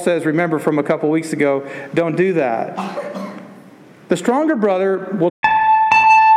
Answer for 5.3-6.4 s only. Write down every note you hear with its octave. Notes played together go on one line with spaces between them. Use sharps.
A5
A5